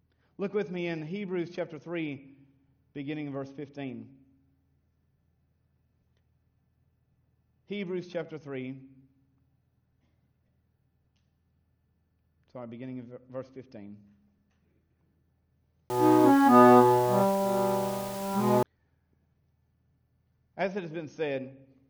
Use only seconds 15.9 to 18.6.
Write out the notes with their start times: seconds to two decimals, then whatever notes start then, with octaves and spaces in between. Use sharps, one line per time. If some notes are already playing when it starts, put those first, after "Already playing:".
Already playing: B2
16.00 D#4
16.23 C#4
16.46 B2 B3
17.09 G3
17.39 B2
18.33 B2 G#3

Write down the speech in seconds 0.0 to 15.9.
Look with me in Hebrews chapter 3, beginning in verse 15. Hebrews chapter 3. Sorry, beginning of verse 15.